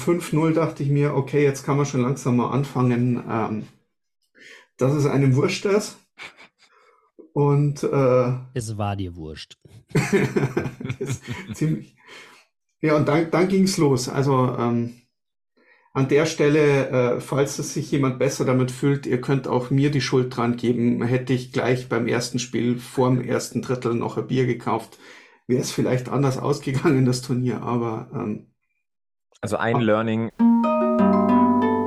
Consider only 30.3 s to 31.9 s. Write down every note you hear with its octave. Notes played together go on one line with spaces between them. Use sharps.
A#3
D#5
F#4
G2
C6
B3
A4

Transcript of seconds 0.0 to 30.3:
5-0 dachte ich mir, okay, jetzt kann man schon langsam mal anfangen, ähm, dass es einem wurscht ist. Und äh, es war dir wurscht. ziemlich. Ja, und dann, dann ging's los. Also ähm, an der Stelle, äh, falls es sich jemand besser damit fühlt, ihr könnt auch mir die Schuld dran geben. Hätte ich gleich beim ersten Spiel vor dem ersten Drittel noch ein Bier gekauft, wäre es vielleicht anders ausgegangen, das Turnier. Aber ähm, also ein Learning,